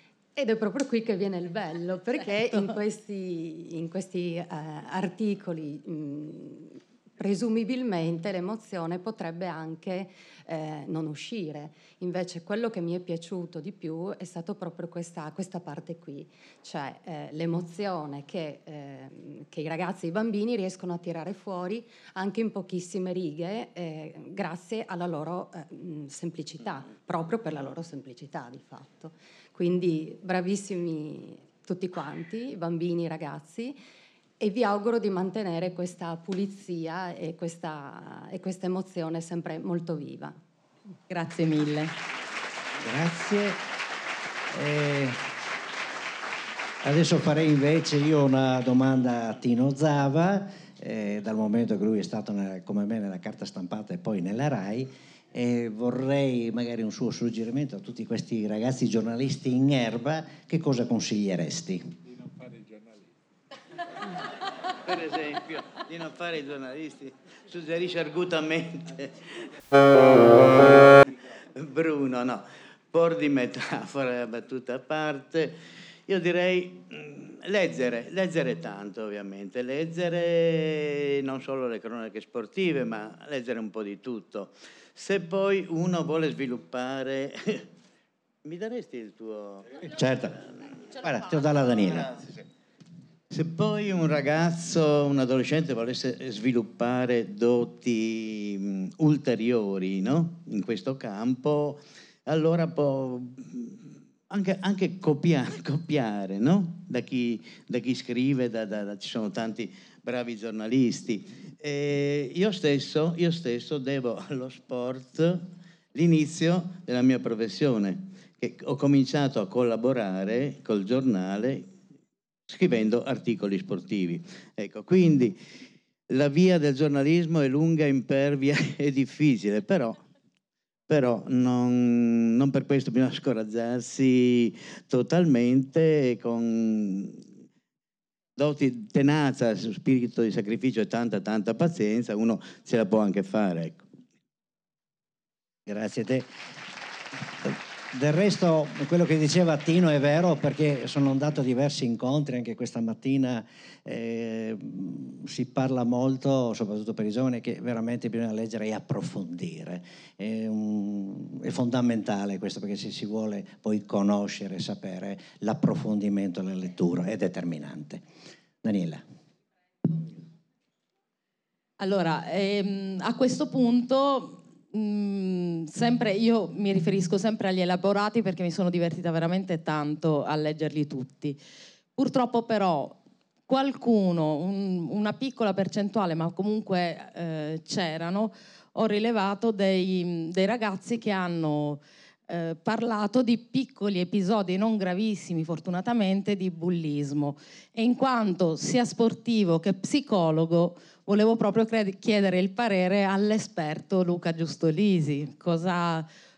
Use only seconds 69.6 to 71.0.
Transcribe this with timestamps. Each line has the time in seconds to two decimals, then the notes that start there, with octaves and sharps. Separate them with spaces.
69.73 C#3
69.95 C3
70.15 A#2
70.37 C3
70.59 C#3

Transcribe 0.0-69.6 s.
Ed è proprio qui che viene il bello, perché certo. in questi, in questi uh, articoli mh, presumibilmente l'emozione potrebbe anche eh, non uscire. Invece quello che mi è piaciuto di più è stato proprio questa, questa parte qui, cioè eh, l'emozione che, eh, che, i ragazzi e i bambini riescono a tirare fuori anche in pochissime righe eh, grazie alla loro eh, semplicità, proprio per la loro semplicità di fatto. Quindi bravissimi tutti quanti, i bambini, i ragazzi e vi auguro di mantenere questa pulizia e questa, e questa emozione sempre molto viva. Grazie mille. Grazie. Eh, adesso farei invece io una domanda a Tino Zava, eh, dal momento che lui è stato come me nella carta stampata e poi nella RAI, e vorrei magari un suo suggerimento a tutti questi ragazzi giornalisti in erba, che cosa consiglieresti? per esempio, di non fare i giornalisti, suggerisce argutamente